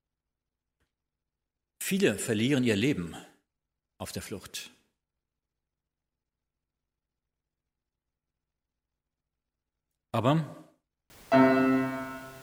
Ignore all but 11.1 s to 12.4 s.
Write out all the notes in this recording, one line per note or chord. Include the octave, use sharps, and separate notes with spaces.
C3 E5